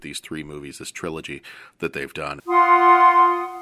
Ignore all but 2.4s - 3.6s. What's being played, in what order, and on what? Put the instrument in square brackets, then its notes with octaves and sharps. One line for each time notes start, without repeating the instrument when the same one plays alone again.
[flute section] F4 F#5 C6 D#6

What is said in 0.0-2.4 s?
these three movies, this trilogy that they've done.